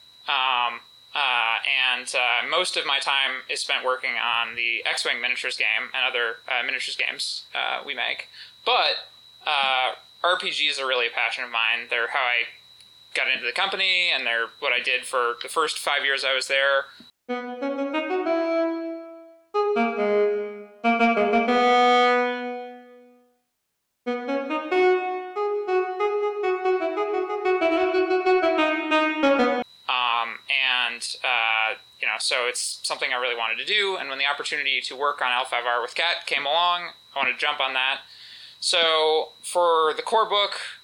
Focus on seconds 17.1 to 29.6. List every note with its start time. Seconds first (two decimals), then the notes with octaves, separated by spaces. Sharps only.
17.29 B3
17.62 C#4
17.78 C#4
17.94 D#4
18.10 F#4
18.26 E4
19.55 G#4
19.76 A#3
19.98 G#3
20.85 A#3
21.00 A#3
21.17 G#3
21.33 A#3
21.48 B3
24.07 B3
24.28 C#4
24.50 D#4
24.72 F#4
25.36 G#4
25.68 F#4
26.00 G#4
26.22 G#4
26.43 F#4
26.65 F#4
26.81 E4
26.97 G#4
27.14 F#4
27.29 G#4
27.45 F#4
27.61 E4
27.72 E4
27.78 F#4
27.94 F#4
28.10 F#4
28.26 F#4
28.43 E4
28.58 D#4
28.91 D#4
29.23 C#4
29.39 B3